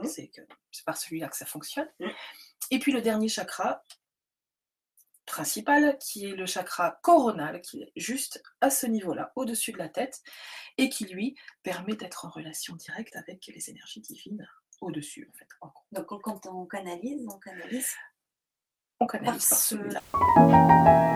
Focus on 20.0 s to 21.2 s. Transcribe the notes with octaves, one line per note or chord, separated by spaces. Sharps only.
C#6
B5
A#5
E3 A#3 C#4 E5 G#5
G5 A#5
G5 A#5
E5 G#5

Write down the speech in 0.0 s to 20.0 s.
Hein, mhm. C'est par celui-là que ça fonctionne. Mhm. Et puis le dernier chakra, principal, qui est le chakra coronal, qui est juste à ce niveau-là, au-dessus de la tête, et qui lui permet d'être en relation directe avec les énergies divines au-dessus, en fait. Donc quand on canalise, on canalise On canalise par, celui-là.